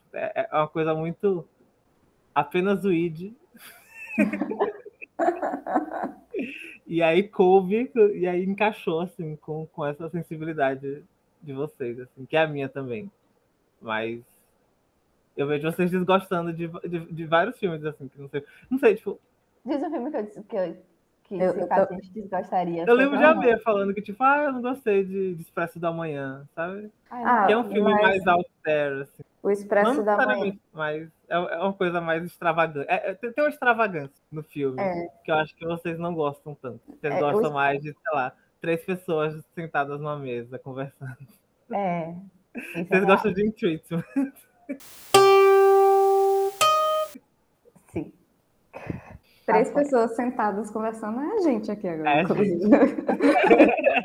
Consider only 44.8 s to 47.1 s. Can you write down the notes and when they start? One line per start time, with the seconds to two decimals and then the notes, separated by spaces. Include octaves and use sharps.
45.14 G4
46.61 D#5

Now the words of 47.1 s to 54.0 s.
Sim. Três foi. pessoas sentadas conversando, é a gente aqui agora. É.